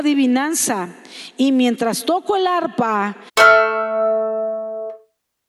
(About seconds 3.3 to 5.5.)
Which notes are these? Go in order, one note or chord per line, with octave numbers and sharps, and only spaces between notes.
A3 E5 F6